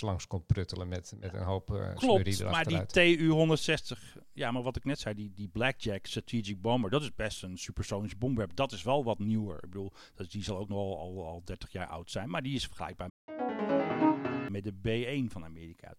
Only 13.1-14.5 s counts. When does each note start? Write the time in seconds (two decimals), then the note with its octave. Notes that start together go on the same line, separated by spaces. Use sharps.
13.28 D#4
13.39 B3 C#4
13.49 A3
13.59 G#3
13.69 E3 C#4
13.80 D#3
13.90 B2
14.00 C#3 D#4
14.25 B2
14.31 C#3